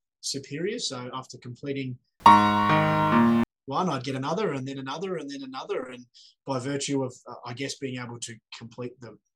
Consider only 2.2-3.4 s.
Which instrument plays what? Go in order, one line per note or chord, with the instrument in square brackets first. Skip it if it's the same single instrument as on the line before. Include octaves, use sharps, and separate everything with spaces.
[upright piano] G#2 A#5 C#6
D#3
A#2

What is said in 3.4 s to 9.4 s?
one, I'd get another, and then another, and then another, and by virtue of, uh, I guess, being able to complete the